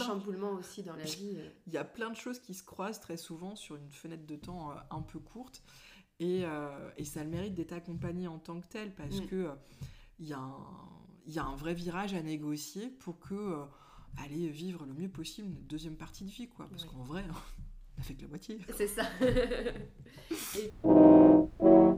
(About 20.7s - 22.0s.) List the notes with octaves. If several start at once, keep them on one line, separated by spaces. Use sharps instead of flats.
G#2 C3 E3 F#3 D#4
D#2 F#3 E4